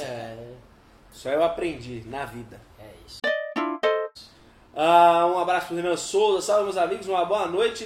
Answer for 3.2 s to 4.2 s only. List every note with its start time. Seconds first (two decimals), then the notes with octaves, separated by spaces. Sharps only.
3.24 D5 D#5
3.56 D4 E4 F4
3.83 A4 C5 D#5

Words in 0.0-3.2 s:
É, Só eu aprendi na vida.